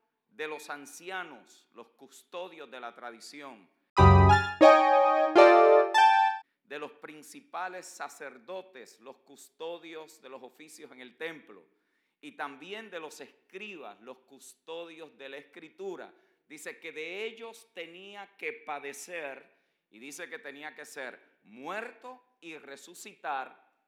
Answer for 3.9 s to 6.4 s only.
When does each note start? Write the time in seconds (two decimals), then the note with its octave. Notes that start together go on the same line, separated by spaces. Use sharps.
3.97 C#2 F#2 C#3 G4 B5 D#6
4.29 G#5 F6 A6
4.61 D#4 C#5 D#5 G5 G#5
5.36 F4 G4 A4 D5 D#5
5.94 G5 A5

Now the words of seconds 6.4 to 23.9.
de los principales sacerdotes, los custodios de los oficios en el templo y también de los escribas, los custodios de la escritura. Dice que de ellos tenía que padecer y dice que tenía que ser muerto y resucitar